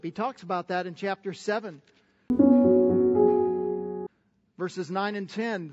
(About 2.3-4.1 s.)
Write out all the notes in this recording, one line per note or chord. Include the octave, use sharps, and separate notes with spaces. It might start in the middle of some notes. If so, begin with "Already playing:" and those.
Already playing: B3
C#4
F#3
F#3
G#4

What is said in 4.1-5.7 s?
verses 9 and 10.